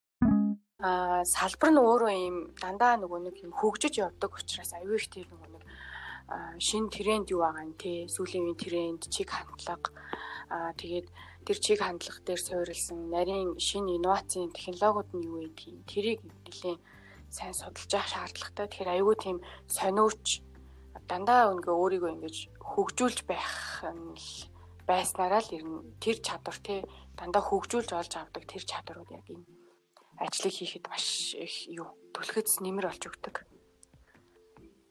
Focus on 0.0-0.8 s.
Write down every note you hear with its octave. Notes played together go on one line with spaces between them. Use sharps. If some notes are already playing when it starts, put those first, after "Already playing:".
G#3 A3 B3 C#4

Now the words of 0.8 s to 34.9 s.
салбар нь өөрөө ийм дандаа нөгөө нэг юм хөгжиж явдаг учраас аюу их тэр нөгөө нэг шин тренд юу байгаа юм те? Сүүлийн үеийн тренд чиг хандлага. Аа тэгээд тэр чиг хандлага дээр суурилсан нарийн шин инновацийн технологиуд нь юу гэдгийг тэрийг нэлийн сайн судалж явах шаардлагатай. Тэгэхээр айгүй тийм сониуч дандаа ингээ өөрийгөө ингэж хөгжүүлж байх нь байснараа л ер нь тэр чадвар тий дандаа хөгжүүлж олж авдаг тэр чадварууд яг энэ ажлыг хийхэд маш их юу түлхэц нэмэр болж өгдөг.